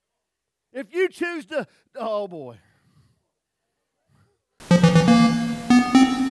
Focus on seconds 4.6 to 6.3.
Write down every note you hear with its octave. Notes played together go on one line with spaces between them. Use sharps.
F3
E3
E3
A#3
B3
C4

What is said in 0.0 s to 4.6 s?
If you choose to, oh boy.